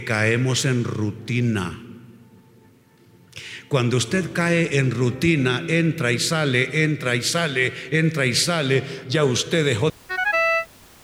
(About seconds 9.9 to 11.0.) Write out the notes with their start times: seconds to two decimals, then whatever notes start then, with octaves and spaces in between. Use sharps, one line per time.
10.10 F#4
10.18 F#5
10.25 G#5
10.33 E5